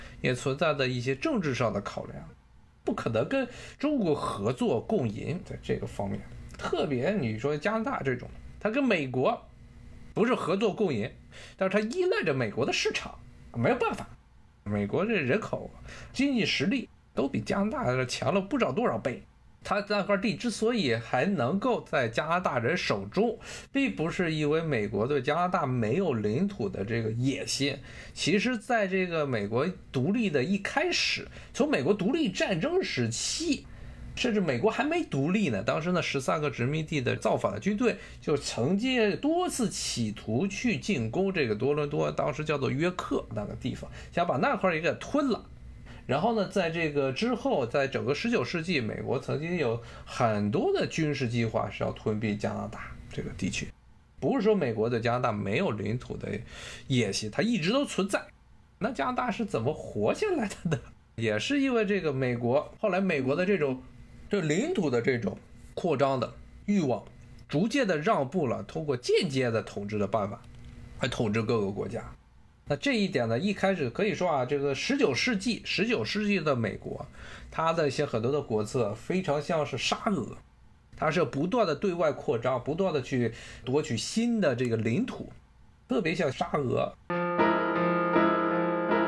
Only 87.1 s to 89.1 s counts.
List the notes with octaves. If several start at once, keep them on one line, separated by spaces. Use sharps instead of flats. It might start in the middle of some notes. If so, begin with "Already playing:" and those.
Already playing: F3
G#3 E4 A#4
F3
G#3 E4 A#4
F3
G#3 E4 A#4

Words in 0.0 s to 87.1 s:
也存在的一些政治上的考量，不可能跟中国合作共赢在这个方面。特别你说加拿大这种，它跟美国不是合作共赢，但是它依赖着美国的市场，没有办法。美国这人口、经济实力都比加拿大强了不知道多少倍。他那块地之所以还能够在加拿大人手中，并不是因为美国对加拿大没有领土的这个野心。其实，在这个美国独立的一开始，从美国独立战争时期。甚至美国还没独立呢，当时呢，十三个殖民地的造反的军队就曾经多次企图去进攻这个多伦多，当时叫做约克那个地方，想把那块也给吞了。然后呢，在这个之后，在整个十九世纪，美国曾经有很多的军事计划是要吞并加拿大这个地区。不是说美国的加拿大没有领土的野心，它一直都存在。那加拿大是怎么活下来的呢？也是因为这个美国后来美国的这种。这领土的这种扩张的欲望，逐渐的让步了，通过间接的统治的办法来统治各个国家。那这一点呢，一开始可以说啊，这个十九世纪，十九世纪的美国，它的一些很多的国策非常像是沙俄，它是不断的对外扩张，不断的去夺取新的这个领土，特别像沙俄。